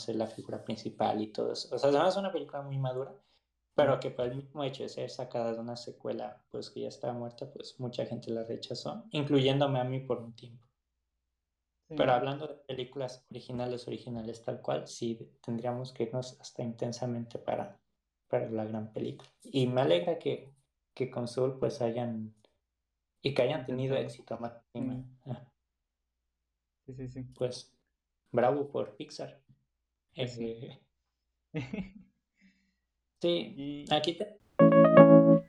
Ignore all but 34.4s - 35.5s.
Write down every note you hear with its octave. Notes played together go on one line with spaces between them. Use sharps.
E3 A3 C#4 E4 C#5
C#5
D#5
E3 A3 C#4 E4 C#5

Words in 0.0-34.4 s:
ser la figura principal y todo eso. O sea, además es una película muy madura, pero que por el mismo hecho de ser sacada de una secuela, pues que ya estaba muerta, pues mucha gente la rechazó, incluyéndome a mí por un tiempo. Pero hablando de películas originales, originales tal cual, sí tendríamos que irnos hasta intensamente para, para la gran película. Y me alegra que, que con Soul pues hayan y que hayan tenido éxito. Ah. Sí, sí, sí. Pues bravo por Pixar. Pues sí, eh, aquí,